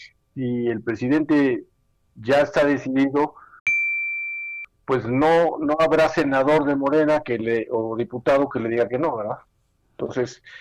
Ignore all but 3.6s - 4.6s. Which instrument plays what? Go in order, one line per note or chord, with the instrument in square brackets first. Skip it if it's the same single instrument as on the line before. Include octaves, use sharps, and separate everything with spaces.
[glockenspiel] D7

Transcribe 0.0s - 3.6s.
Y el presidente ya está decidido